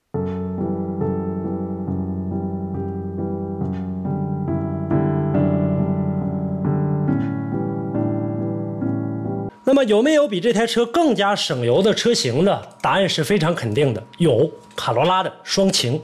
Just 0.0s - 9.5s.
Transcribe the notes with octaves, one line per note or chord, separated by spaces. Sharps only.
F#2 A4
E3 G3
F#2 A4
E3 G3
F#2
E3 G3
F#2 G4
E3 G3
F#2
D3 G3
F#2 E4
D3 G3 E4
F#2 D4
D3 G3
F#2
D3 G3
A2 C#4
E3 G3
A2 D4
E3 G3
A2 C#4
E3 G3